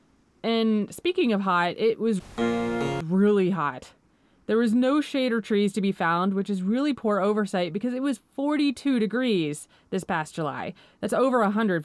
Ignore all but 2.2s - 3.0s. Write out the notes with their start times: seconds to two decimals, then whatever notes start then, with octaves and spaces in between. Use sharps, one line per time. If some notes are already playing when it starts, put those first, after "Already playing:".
2.38 A#2 F3 A#3 F4
2.81 C#3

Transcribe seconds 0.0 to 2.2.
And speaking of hot, it was